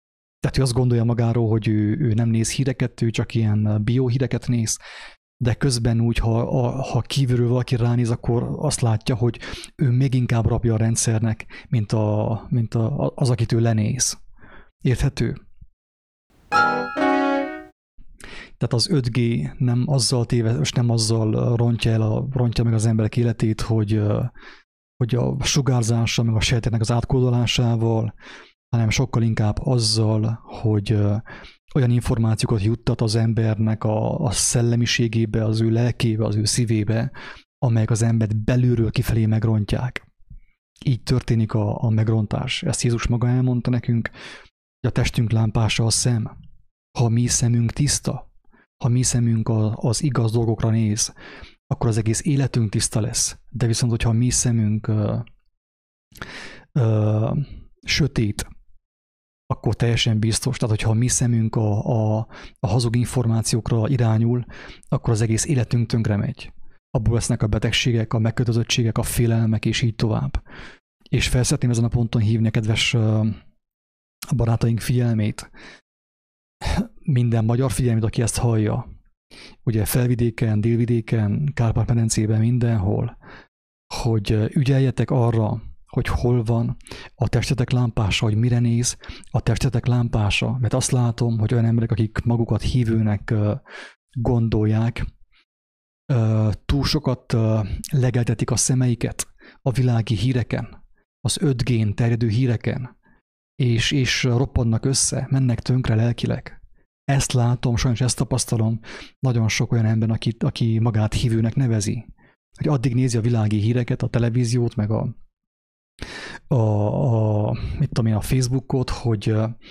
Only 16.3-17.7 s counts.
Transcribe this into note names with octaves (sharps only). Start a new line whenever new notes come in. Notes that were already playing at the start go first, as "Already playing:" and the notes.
D#3 G3 B3 G#5 E6 F6
C#4 D#4 F#4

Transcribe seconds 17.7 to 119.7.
Tehát az 5G nem azzal téve, és nem azzal rontja, el a, rontja meg az emberek életét, hogy, hogy a sugárzással, meg a sejteknek az átkódolásával, hanem sokkal inkább azzal, hogy olyan információkat juttat az embernek a, a szellemiségébe, az ő lelkébe, az ő szívébe, amelyek az embert belülről kifelé megrontják. Így történik a, a megrontás. Ezt Jézus maga elmondta nekünk, hogy a testünk lámpása a szem. Ha mi szemünk tiszta, ha mi szemünk a, az igaz dolgokra néz, akkor az egész életünk tiszta lesz. De viszont, hogyha mi szemünk ö, ö, sötét, akkor teljesen biztos. Tehát, hogyha a mi szemünk a, a, a hazug információkra irányul, akkor az egész életünk tönkre megy. Abból lesznek a betegségek, a megkötözöttségek, a félelmek, és így tovább. És fel szeretném ezen a ponton hívni a kedves barátaink figyelmét, minden magyar figyelmét, aki ezt hallja, ugye felvidéken, délvidéken, Kárpát-medencében, mindenhol, hogy ügyeljetek arra, hogy hol van a testetek lámpása, hogy mire néz a testetek lámpása. Mert azt látom, hogy olyan emberek, akik magukat hívőnek gondolják, túl sokat legeltetik a szemeiket a világi híreken, az 5G-n terjedő híreken, és, és roppannak össze, mennek tönkre lelkileg. Ezt látom, sajnos ezt tapasztalom nagyon sok olyan ember, aki, aki magát hívőnek nevezi. Hogy addig nézi a világi híreket, a televíziót, meg a, a, a, mit tudom én, a Facebookot, hogy